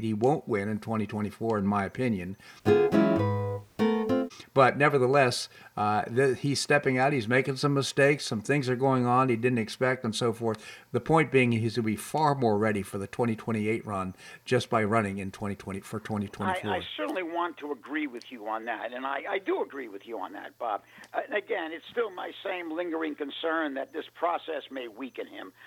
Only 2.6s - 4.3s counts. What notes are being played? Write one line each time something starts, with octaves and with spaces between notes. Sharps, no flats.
D3 B3 F4 G#4
E3 F#3 G#3 C#4 E4 F4
G#2 B4
A3 B3 A#4
C4 F4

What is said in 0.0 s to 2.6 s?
He won't win in 2024, in my opinion.